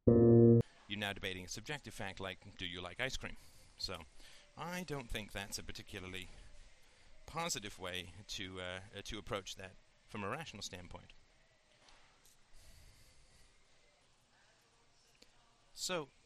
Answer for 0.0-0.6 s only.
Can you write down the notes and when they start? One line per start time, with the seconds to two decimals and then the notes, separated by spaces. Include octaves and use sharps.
0.07 A#2